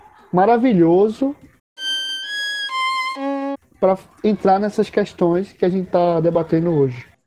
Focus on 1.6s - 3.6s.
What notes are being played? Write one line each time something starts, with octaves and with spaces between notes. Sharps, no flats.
G6
G#6
C6
C#4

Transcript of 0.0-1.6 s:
maravilhoso